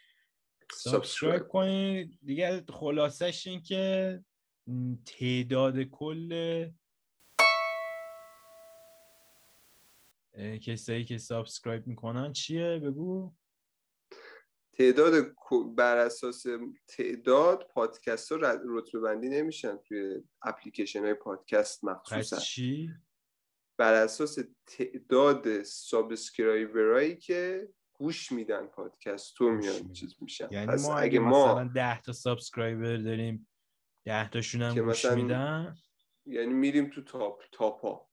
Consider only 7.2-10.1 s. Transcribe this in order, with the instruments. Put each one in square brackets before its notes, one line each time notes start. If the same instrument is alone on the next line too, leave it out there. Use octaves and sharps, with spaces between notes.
[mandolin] E5 C#6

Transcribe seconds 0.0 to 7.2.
subscribe کنید دیگه خلاصش این که تعداد کل